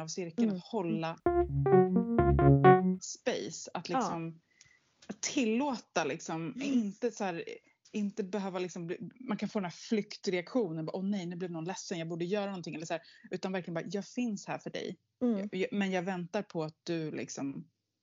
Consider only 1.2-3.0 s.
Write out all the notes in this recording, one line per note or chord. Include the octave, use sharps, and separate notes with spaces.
C#2 F4
C#3
G4
F#3 F#4
A#3
C#2 F4
F4
C#3
F#3 F#4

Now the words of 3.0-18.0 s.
space. Att Ja. liksom att tillåta liksom, inte så här, inte behöva liksom, bli, man kan få den här flyktreaktionen, bara, åh nej nu blev någon ledsen, jag borde göra någonting. Eller så här, utan verkligen bara, jag finns här för dig. Mm, Jag, men jag väntar på att du liksom,